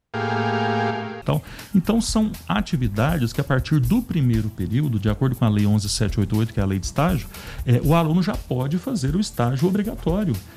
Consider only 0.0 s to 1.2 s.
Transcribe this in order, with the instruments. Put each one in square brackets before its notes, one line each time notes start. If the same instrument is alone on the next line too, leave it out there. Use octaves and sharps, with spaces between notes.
[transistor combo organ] A2 A#3 G4 G#4 F5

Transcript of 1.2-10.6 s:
tal. Então são atividades que a partir do primeiro período, de acordo com a lei 11788, que é a lei de estágio, é, o aluno já pode fazer o estágio obrigatório.